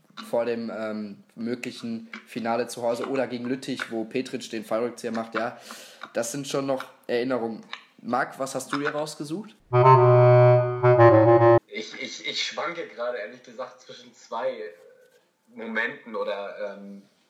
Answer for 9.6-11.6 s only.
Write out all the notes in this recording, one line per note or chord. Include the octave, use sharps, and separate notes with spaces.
B2
C3
B2
B2
A#2
A2
A#2
A#2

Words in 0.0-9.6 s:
vor dem ähm, möglichen Finale zu Hause oder gegen Lüttich, wo Petric den Fallrückzieher macht. Ja, das sind schon noch Erinnerungen. Marc, was hast du hier rausgesucht?